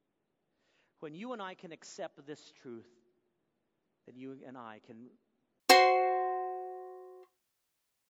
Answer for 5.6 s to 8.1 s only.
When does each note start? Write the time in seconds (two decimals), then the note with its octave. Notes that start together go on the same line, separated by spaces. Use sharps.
5.69 F#4 C5 C6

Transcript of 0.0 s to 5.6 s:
When you and I can accept this truth, then you and I can